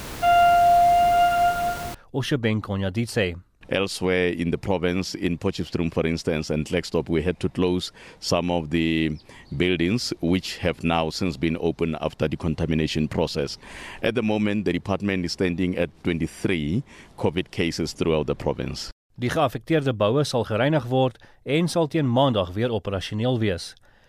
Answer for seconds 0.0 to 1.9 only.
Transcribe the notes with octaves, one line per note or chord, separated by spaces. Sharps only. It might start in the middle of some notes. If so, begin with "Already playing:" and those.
F5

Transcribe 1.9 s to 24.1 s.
Oshebeng Konyaditse. Elsewhere in the province, in Potchefstroom, for instance, and Klerksdorp, we had to close some of the buildings which have now since been opened after the contamination process. At the moment, the department is standing at 23 COVID cases throughout the province. Die geaffekteerde boue sal gereinig word en sal teen Maandag weer operasioneel wees.